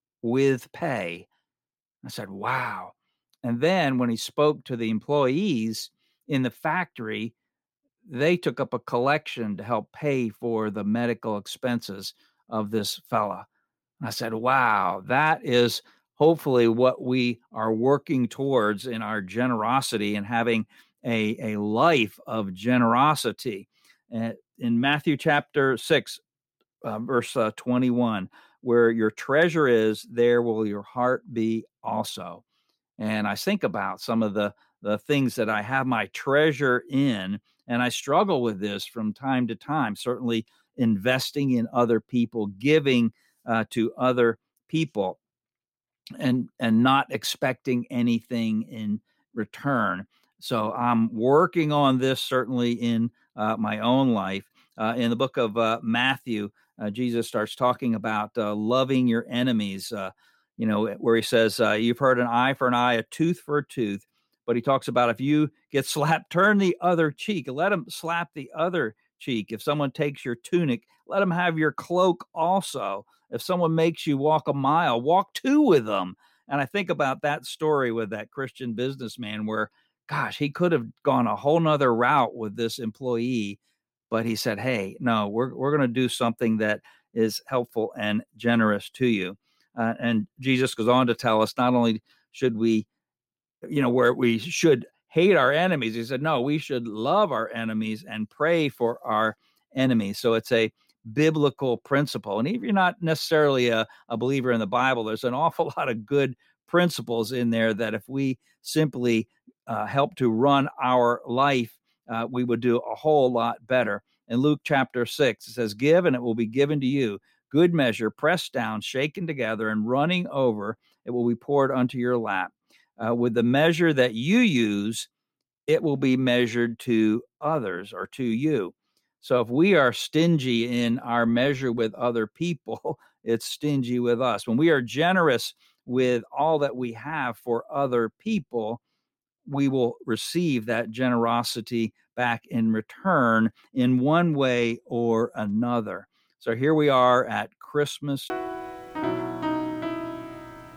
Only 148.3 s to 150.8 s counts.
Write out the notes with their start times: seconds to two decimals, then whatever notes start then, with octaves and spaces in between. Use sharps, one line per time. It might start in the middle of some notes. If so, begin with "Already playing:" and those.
Already playing: E4 F#4 B4
148.95 D#4
149.02 B2 F#3 E4
149.42 D#4
149.82 E4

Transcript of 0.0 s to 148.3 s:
with pay. I said, wow. And then when he spoke to the employees, in the factory, they took up a collection to help pay for the medical expenses of this fella. And I said, wow, that is hopefully what we are working towards in our generosity and having a, a life of generosity. In Matthew chapter 6, uh, verse uh, 21, where your treasure is, there will your heart be also. And I think about some of the the things that I have my treasure in. And I struggle with this from time to time, certainly investing in other people, giving uh, to other people, and, and not expecting anything in return. So I'm working on this certainly in uh, my own life. Uh, in the book of uh, Matthew, uh, Jesus starts talking about uh, loving your enemies. Uh, you know, where he says, "You've heard an eye for an eye, a tooth for a tooth." but he talks about if you get slapped, turn the other cheek. Let him slap the other cheek. If someone takes your tunic, let them have your cloak also. If someone makes you walk a mile, walk two with them. And I think about that story with that Christian businessman where, gosh, he could have gone a whole nother route with this employee, but he said, "Hey, no, we're we're going to do something that is helpful and generous to you." Uh, and Jesus goes on to tell us not only should we, you know, where we should hate our enemies. He said, no, we should love our enemies and pray for our enemies. So it's a biblical principle. And if you're not necessarily a, a believer in the Bible, there's an awful lot of good principles in there that if we simply uh, help to run our life, uh, we would do a whole lot better. In Luke chapter 6, it says, Give and it will be given to you. Good measure, pressed down, shaken together, and running over, it will be poured unto your lap. Uh, with the measure that you use, it will be measured to others or to you. So if we are stingy in our measure with other people, it's stingy with us. When we are generous with all that we have for other people, we will receive that generosity back in return in one way or another. So here we are at Christmas